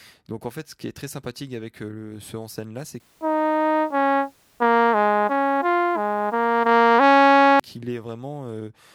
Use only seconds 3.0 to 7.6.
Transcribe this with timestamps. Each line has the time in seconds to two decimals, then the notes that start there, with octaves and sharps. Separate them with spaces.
3.23 D#4
3.92 C#4
4.61 A#3
4.94 G#3
5.29 C#4
5.63 F4
5.97 G#3
6.32 A#3
6.65 A#3
7.00 C#4